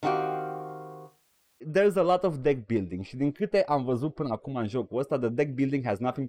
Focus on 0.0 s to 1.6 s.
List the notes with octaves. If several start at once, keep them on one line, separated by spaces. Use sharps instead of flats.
D#3 C4 F#4 G4 F5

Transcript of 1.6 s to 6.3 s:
there's a lot of deck building. Și din câte am văzut până acum în jocul ăsta, the deck building has nothing